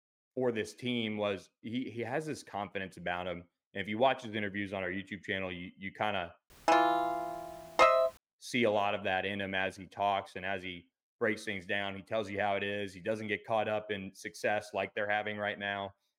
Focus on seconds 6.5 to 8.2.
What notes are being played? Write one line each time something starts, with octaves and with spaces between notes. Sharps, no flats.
E3 F4
C5 D#5 E5